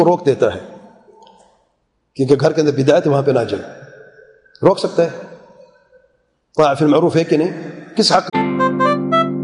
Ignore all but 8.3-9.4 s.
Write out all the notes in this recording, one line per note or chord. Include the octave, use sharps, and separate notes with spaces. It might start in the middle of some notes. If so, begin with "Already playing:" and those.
D3 G3 C4 F4 A4
C5
C5
D5
E5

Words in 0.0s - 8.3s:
روک دیتا ہے کیونکہ گھر کے اندر بدایت وہاں پہ نہ جائے۔ روک سکتا ہے۔ پھر معروف ہے کہ نہیں؟ کس حق